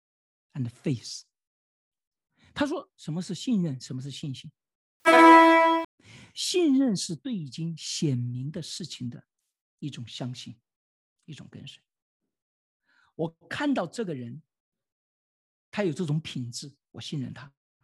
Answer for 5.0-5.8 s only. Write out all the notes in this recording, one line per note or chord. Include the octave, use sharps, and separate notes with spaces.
E4
B3
E4